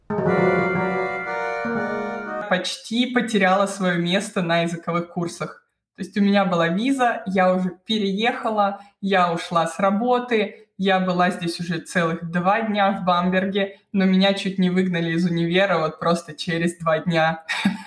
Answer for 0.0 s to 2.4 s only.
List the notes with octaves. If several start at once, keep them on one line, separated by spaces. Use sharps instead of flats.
G#3
F#3
F3 F#4 B4 D5 F5
F3
F#3
F#3
F#3 F#4 B4 D5 F5
F4 A#4 D5 F#5
A#3
G#3 F4 A#4 D5 F#5
D#4 F#4